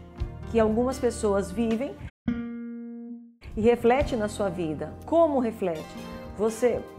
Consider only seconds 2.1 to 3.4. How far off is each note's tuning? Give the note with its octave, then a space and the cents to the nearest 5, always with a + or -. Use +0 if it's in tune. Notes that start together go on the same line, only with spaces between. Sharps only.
A#3 +15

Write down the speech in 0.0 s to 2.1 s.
que algumas pessoas vivem